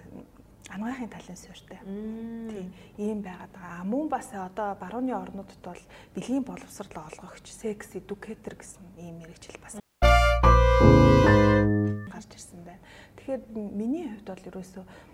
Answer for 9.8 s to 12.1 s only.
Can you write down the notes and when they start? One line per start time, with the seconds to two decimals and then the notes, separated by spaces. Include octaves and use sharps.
10.03 A#1 D5 F5
10.44 A#1 B4 C5 D6
10.80 E2 A2 C#3
11.24 G#2 A6